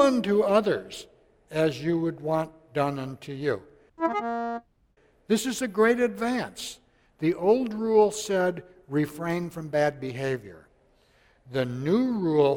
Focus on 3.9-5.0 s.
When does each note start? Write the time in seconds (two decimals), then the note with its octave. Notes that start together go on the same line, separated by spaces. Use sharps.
4.00 E4
4.07 A#3
4.13 G#4
4.20 A#3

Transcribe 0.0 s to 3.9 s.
unto others as you would want done unto you.